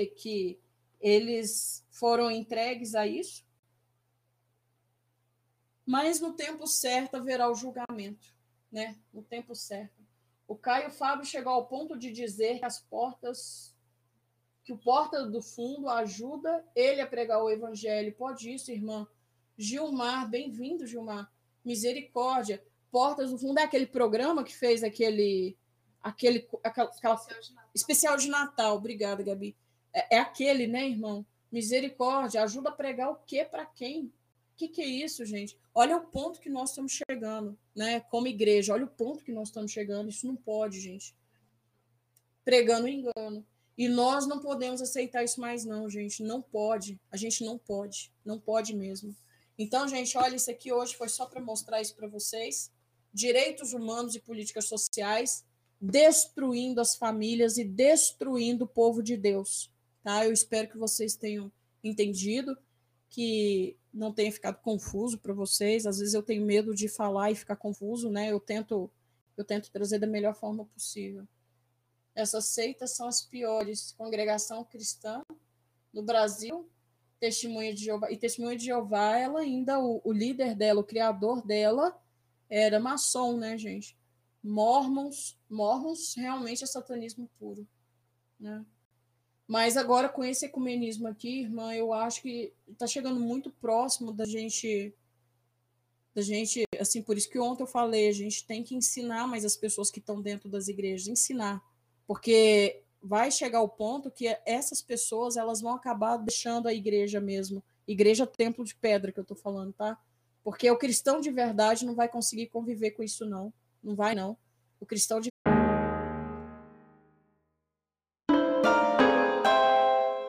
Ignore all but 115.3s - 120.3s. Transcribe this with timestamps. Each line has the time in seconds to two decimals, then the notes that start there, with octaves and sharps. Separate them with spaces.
115.46 D#2 G#3
118.29 D4 E4 C5
118.64 A3 D#4 D5 F5 A#5
118.99 C4 G#4 A4 B4 C#6
119.45 C5 E5 G5